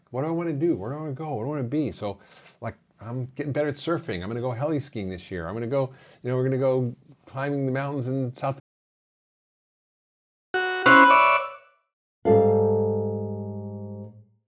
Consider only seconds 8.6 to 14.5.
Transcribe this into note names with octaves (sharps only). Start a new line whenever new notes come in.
F#4
C#4 E4 B4 C5
C#5 D5 E5
G#2 G3 A4 F5